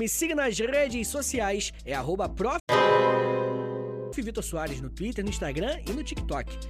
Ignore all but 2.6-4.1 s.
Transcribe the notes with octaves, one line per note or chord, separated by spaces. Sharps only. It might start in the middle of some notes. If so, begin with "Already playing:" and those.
B2 G3 G#3 C4